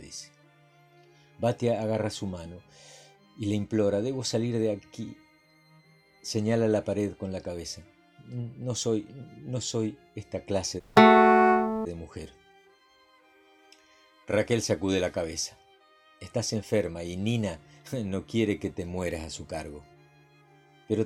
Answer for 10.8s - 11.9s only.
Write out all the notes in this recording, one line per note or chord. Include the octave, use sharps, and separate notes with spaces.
A3 F#4